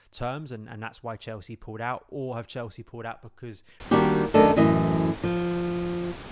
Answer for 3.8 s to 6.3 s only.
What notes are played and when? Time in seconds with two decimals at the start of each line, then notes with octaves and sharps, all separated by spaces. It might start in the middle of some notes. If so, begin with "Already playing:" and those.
3.91 D#3 G3 A#3 D4 F#4 G4
4.34 F#2 D#3 A3 D4 A4
4.56 F#2 A2 E3 D#5
5.24 F3